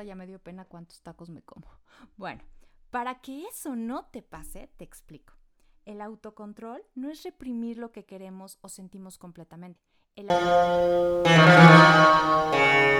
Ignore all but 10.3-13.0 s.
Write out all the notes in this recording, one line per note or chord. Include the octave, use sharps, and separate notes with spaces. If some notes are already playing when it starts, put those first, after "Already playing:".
Already playing: F3
E3
D#3
F3
E3
D#3
C#3